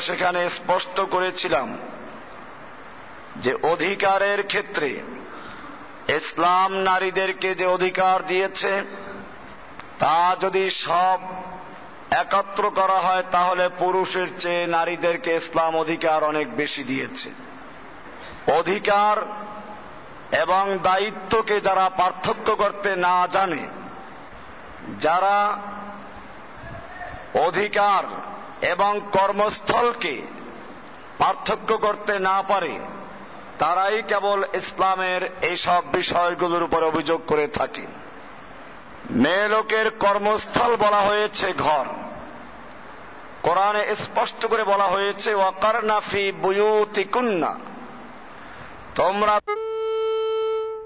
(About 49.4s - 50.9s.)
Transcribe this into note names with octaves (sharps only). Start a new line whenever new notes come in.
G#4
A4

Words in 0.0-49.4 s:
সেখানে স্পষ্ট করেছিলাম যে অধিকারের ক্ষেত্রে ইসলাম নারীদেরকে যে অধিকার দিয়েছে তা যদি সব একত্র করা হয়, তাহলে পুরুষের চেয়ে নারীদেরকে ইসলাম অধিকার অনেক বেশি দিয়েছে। অধিকার এবং দায়িত্বকে যারা পার্থক্য করতে না জানে, যারা অধিকার এবং কর্মস্থলকে পার্থক্য করতে না পারে, তারাই কেবল ইসলামের এইসব বিষয়গুলোর উপর অভিযোগ করে থাকে। মেয়ে লোকের কর্মস্থল বলা হয়েছে ঘর। কোরআনে স্পষ্ট করে বলা হয়েছে ওয়াকারনাফি বুয়ুতিকুন্না। তোমরা